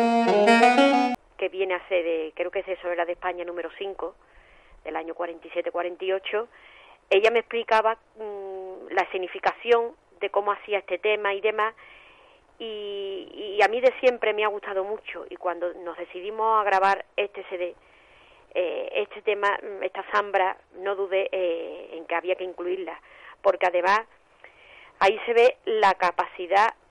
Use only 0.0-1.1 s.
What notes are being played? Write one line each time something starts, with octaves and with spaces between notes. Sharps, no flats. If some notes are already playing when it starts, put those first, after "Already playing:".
Already playing: A#3
F#3
G#3
A#3
B3
C#4
B3